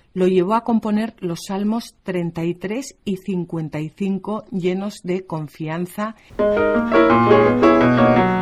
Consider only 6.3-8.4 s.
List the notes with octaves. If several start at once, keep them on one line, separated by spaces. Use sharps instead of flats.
G#3
D#4 A#4
A#3
E4 A#4 C#5 E5
A#2
G#3 D#4 G#4 C#5
B3
E4 G#4 C#5
B2
A#3 D#4 F#4 C#5
F#3